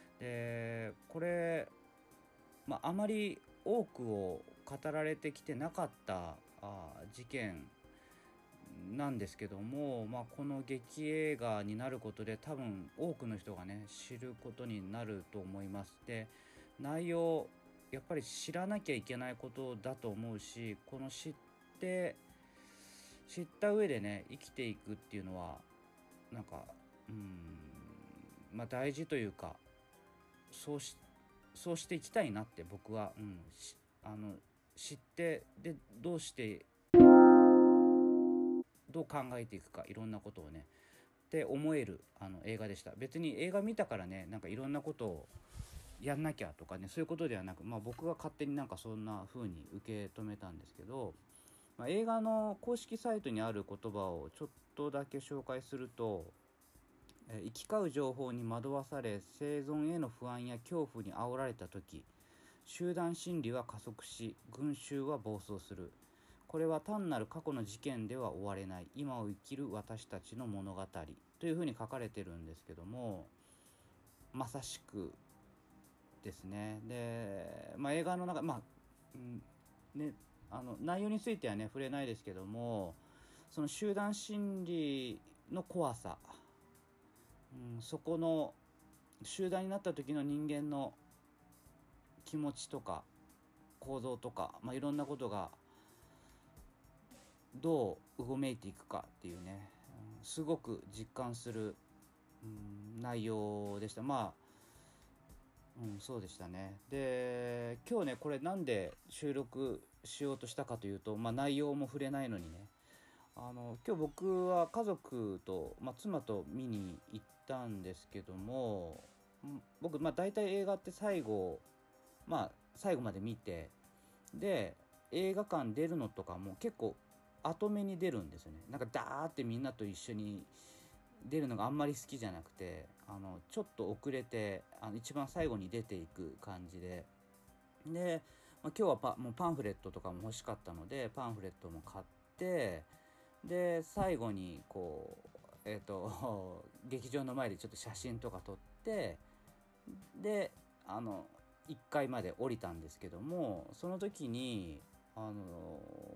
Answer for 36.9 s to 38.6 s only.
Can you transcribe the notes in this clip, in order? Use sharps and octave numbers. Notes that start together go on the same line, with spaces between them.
F4
C4 D#4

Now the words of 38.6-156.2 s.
どう考えていくかいろんなことをねって思えるあの映画でした。別に映画見たからねなんかいろんなことをやんなきゃとかねそういうことではなく、まあ、僕が勝手になんかそんな風に受け止めたんですけど、まあ、映画の公式サイトにある言葉をちょっとだけ紹介するとえ行き交う情報に惑わされ生存への不安や恐怖に煽られた時集団心理は加速し群衆は暴走する。これは単なる過去の事件では終われない。今を生きる私たちの物語。というふうに書かれてるんですけどもまさしくですね。で、まあ、映画の中まあ、うんね、あの内容についてはね触れないですけどもその集団心理の怖さうん、そこの集団になった時の人間の気持ちとか構造とか、まあ、いろんなことがどううごめいていくかっていうね、うんすごく実感する、うん、内容でした。まあ、うん、そうでしたね。で今日ねこれなんで収録しようとしたかというと、まあ、内容も触れないのにね。あの今日僕は家族と、まあ、妻と見に行ったんですけどもん僕、まあ、大体映画って最後まあ最後まで見てで映画館出るのとかも結構後目に出るんですよね。なんかダーってみんなと一緒に出るのがあんまり好きじゃなくてあのちょっと遅れてあの一番最後に出ていく感じで。で、まあ、今日はパもうパンフレットとかも欲しかったのでパンフレットも買ってで最後にこうえっ、と 劇場の前でちょっと写真とか撮ってであの 1階まで降りたんですけどもその時に あの